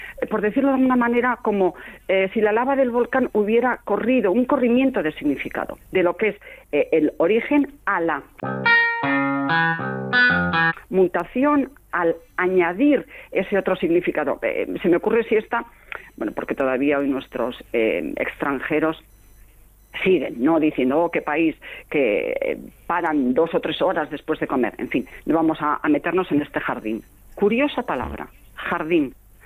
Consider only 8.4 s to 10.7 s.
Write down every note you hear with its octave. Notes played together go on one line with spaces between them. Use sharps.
C2
A#4
C#3
E3
C2
B3
F2
E3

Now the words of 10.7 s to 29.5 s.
mutación, al añadir ese otro significado. Se me ocurre siesta, bueno, porque todavía hoy nuestros extranjeros siguen, ¿no? Diciendo, oh, qué país, que paran dos o tres horas después de comer. En fin, no vamos a meternos en este jardín. Curiosa palabra, jardín.